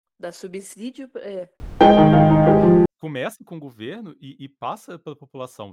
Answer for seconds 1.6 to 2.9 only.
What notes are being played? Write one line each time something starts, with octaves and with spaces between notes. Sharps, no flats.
G#3 G5
D#3
D#3 F5
D#4
G#3 G4
F3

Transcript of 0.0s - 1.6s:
Dar subsídio. É.